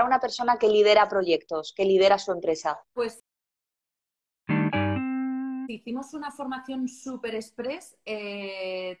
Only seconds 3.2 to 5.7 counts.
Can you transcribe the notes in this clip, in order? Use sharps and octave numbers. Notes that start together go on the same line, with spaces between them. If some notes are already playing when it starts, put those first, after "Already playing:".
D#3 G3 A3 D4 D#4
G2 G3 D#4 D5 G#5
C4